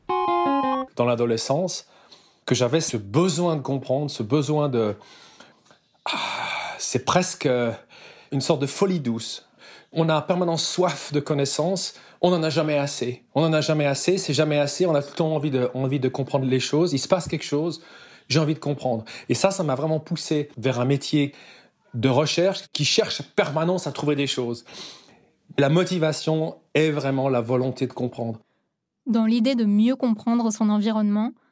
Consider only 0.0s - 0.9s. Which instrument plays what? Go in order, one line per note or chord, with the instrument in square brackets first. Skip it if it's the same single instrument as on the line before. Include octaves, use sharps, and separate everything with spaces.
[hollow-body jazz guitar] F#4 [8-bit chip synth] G#5 C6
[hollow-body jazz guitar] F4
C#4
C4
[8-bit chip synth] C#6